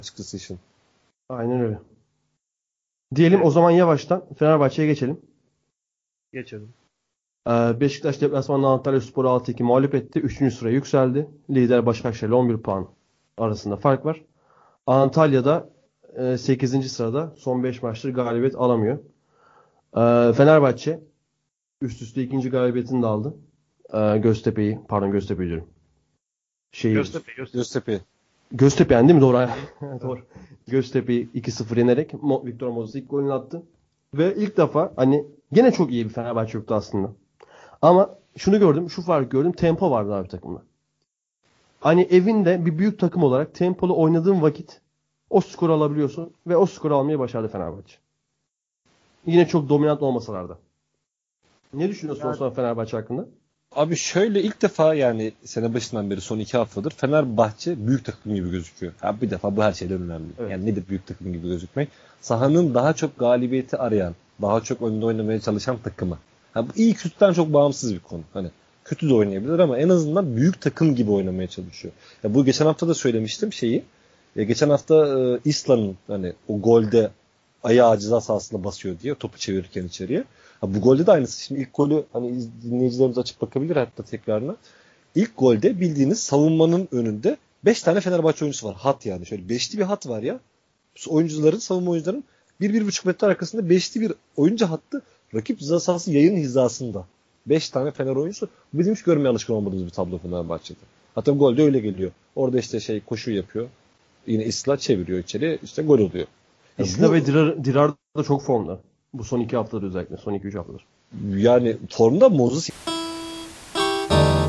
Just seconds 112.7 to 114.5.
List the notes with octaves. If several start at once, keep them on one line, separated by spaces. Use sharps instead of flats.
E4
E4 G4 C#6
E2 D3 G3 A3 D#4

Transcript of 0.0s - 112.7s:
açıkçası işin. Aynen öyle. Diyelim o zaman yavaştan Fenerbahçe'ye geçelim. Geçelim. Ee, Beşiktaş deplasmanında Antalya Spor'u 6-2 mağlup etti. 3. sıraya yükseldi. Lider Başakşehir ile 11 puan arasında fark var. Antalya'da 8. sırada son 5 maçtır galibiyet alamıyor. Ee, Fenerbahçe üst üste ikinci galibiyetini de aldı. Ee, Göztepe'yi, pardon Göztepe'yi diyorum. Şeyi, Göztepe, Göztepe. Göztepe. Göztepe yendi değil mi? Doğru. Doğru. Göztepe'yi 2-0 yenerek Victor Moses ilk golünü attı. Ve ilk defa hani gene çok iyi bir Fenerbahçe yoktu aslında. Ama şunu gördüm, şu farkı gördüm. Tempo vardı abi takımda. Hani evinde bir büyük takım olarak tempolu oynadığın vakit o skoru alabiliyorsun ve o skoru almayı başardı Fenerbahçe. Yine çok dominant olmasalar da. Ne düşünüyorsun Yani- Osman Fenerbahçe hakkında? Abi şöyle ilk defa yani sene başından beri son iki haftadır Fenerbahçe büyük takım gibi gözüküyor. Ha bir defa bu her şeyden önemli. Evet. Yani nedir büyük takım gibi gözükmek? Sahanın daha çok galibiyeti arayan, daha çok önde oynamaya çalışan takımı. Ha bu iyi kötüden çok bağımsız bir konu. Hani kötü de oynayabilir ama en azından büyük takım gibi oynamaya çalışıyor. Ya bu geçen hafta da söylemiştim şeyi. Ya geçen hafta e, İslam'ın hani o golde ayağı ceza sahasına basıyor diye topu çevirirken içeriye. Ha, bu golde de aynısı. Şimdi ilk golü hani iz- dinleyicilerimiz açıp bakabilir hatta tekrarına. İlk golde bildiğiniz savunmanın önünde 5 tane Fenerbahçe oyuncusu var. Hat yani. Şöyle beşli bir hat var ya. Oyuncuların, savunma oyuncuların 1-1,5 metre arkasında beşli bir oyuncu hattı. Rakip ceza sahası yayın hizasında. 5 tane Fener oyuncusu. Bizim hiç görmeye alışkın olmadığımız bir tablo Fenerbahçe'de. Hatta golde öyle geliyor. Orada işte şey koşu yapıyor. Yine Isla çeviriyor içeri. işte gol oluyor. İsla bu- ve Dirar, Dirar da çok formda. Bu son iki haftadır özellikle. Son iki üç haftadır. Yani formda Moses